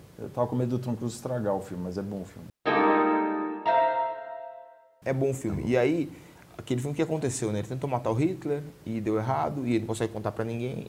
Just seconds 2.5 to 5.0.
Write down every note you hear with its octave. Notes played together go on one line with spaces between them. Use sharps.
G3 G#3 A#3 D#4 F4 A4
C5 E5 F5 A#5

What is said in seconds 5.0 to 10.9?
É bom o filme. É bom. E aí, aquele filme que aconteceu, né? Ele tentou matar o Hitler e deu errado, e ele não consegue contar para ninguém.